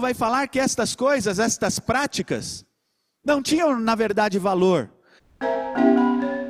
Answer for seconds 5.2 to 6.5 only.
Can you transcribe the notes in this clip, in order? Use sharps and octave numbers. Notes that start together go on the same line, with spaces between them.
C4 A#4 C5 E5 G#5 A#5
B3 C#4 E4 G4 E5 G5
B3 B5
C4 C#5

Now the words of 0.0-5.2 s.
vai falar que estas coisas, estas práticas, não tinham, na verdade, valor.